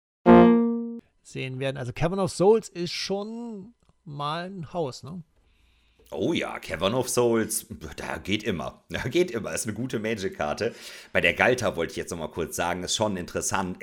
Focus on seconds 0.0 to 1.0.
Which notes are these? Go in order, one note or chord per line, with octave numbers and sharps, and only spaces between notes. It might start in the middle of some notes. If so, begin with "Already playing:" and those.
F3 A#3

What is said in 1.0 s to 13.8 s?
sehen werden. Also Cavern of Souls ist schon mal ein Haus, ne? Oh ja, Cavern of Souls, da geht immer. Da geht immer. Ist eine gute Magic-Karte. Bei der Galta wollte ich jetzt nochmal kurz sagen, ist schon interessant.